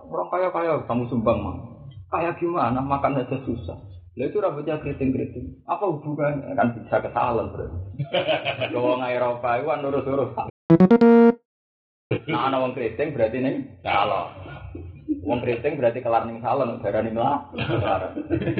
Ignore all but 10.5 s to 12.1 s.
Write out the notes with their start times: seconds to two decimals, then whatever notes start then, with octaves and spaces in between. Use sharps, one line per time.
10.70 E3
10.80 F#3
10.91 A#3
11.01 A#3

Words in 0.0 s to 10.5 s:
Orang kaya kaya kamu sumbang mah. Kaya gimana makan aja susah. Lah itu rambutnya keriting-keriting. Apa hubungannya? Kan bisa kesalahan berarti. Kalau wong Eropa itu kan lurus-lurus.